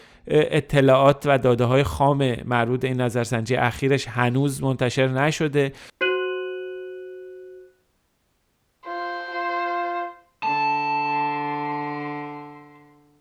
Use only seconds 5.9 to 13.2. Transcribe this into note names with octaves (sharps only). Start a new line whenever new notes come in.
F#4 C5 F#6 D#7 F#7
F4 C5
F4
D3 C5 A5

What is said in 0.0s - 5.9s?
اطلاعات و داده های خام مربوط این نظرسنجی اخیرش هنوز منتشر نشده.